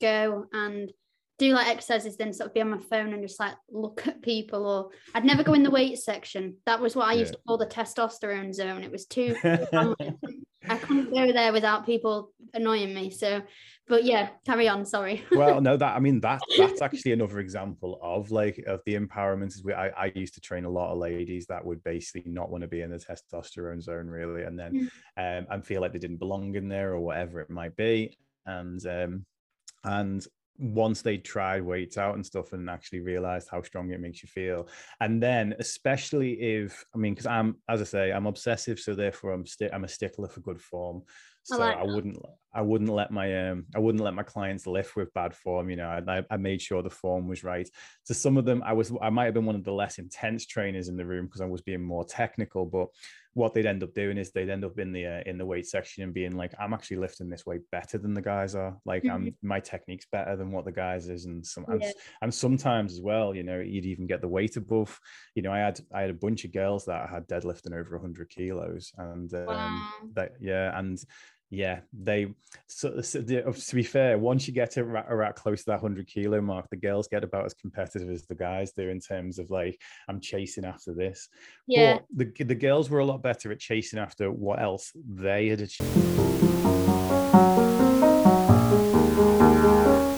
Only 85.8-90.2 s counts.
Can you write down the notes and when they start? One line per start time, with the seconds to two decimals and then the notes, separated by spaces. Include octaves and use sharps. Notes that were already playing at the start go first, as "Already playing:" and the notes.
Already playing: F1
85.96 F3
86.18 C2
86.42 F3
86.64 F#2
86.87 F#3
87.10 C#4
87.33 F#3
87.57 A#3
87.79 C4
88.02 D#4
88.25 F#3
88.49 A#1
88.71 G#3
88.93 D#2
89.17 G#3
89.40 D#2
89.63 G#3
89.85 C#4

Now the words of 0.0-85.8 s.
go and do like exercises, then sort of be on my phone and just like look at people. Or I'd never go in the weight section. That was what I used yeah. to call the testosterone zone. It was too. I couldn't go there without people annoying me. So, but yeah, carry on. Sorry. well, no, that I mean that that's actually another example of like of the empowerment. Is we I, I used to train a lot of ladies that would basically not want to be in the testosterone zone really, and then mm. um, and feel like they didn't belong in there or whatever it might be, and um, and once they tried weights out and stuff and actually realized how strong it makes you feel. And then especially if i mean because i'm as i say i'm obsessive so therefore i'm sti- i'm a stickler for good form. So I, like I, wouldn't I wouldn't let my um I wouldn't let my clients lift with bad form. You know, I, I made sure the form was right. To some of them, I was I might have been one of the less intense trainers in the room because I was being more technical. But what they'd end up doing is they'd end up in the uh, in the weight section and being like, I'm actually lifting this weight better than the guys are. Like, mm-hmm. I'm my technique's better than what the guys is, and some yeah. and, sometimes as well, you know, you'd even get the weight above. You know, I had I had a bunch of girls that had deadlifting over 100 kilos, and um, wow. that yeah, and yeah, they. So, so to be fair, once you get around close to that hundred kilo mark, the girls get about as competitive as the guys do in terms of like, I'm chasing after this. Yeah. But the the girls were a lot better at chasing after what else they had